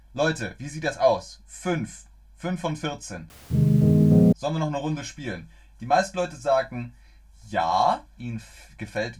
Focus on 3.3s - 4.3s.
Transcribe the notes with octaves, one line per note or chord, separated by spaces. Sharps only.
E2 C3 D#3 G#3
G2 D#3 G#3 B3
A#2 F3 G#3 B3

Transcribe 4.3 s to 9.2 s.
Sollen wir noch eine Runde spielen? Die meisten Leute sagen, ja, ihnen gefällt